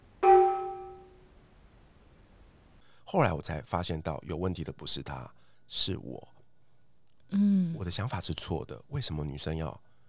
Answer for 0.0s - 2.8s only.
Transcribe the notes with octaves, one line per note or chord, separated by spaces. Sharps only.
F#4 G#4 G5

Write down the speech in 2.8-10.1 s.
后来我才发现到，有问题的不是他，是我。嗯，我的想法是错的。为什么女生要